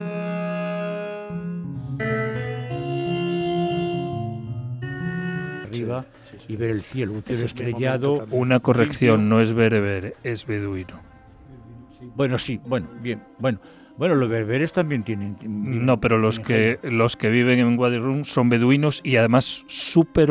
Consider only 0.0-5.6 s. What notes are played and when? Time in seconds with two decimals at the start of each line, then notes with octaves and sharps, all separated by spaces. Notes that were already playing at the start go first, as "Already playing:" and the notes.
Already playing: F3 G#3
1.30 F3
1.64 C#3
1.75 B2
1.87 C#3
2.00 B2 A3
2.35 B2 B3
2.70 C#3 F4
3.06 F3
3.41 F3
3.58 F3
3.71 D3
3.77 F3
3.94 C#3
4.12 A2
4.47 B2
4.82 C#3 F#4
5.00 F3
5.18 F3
5.35 D3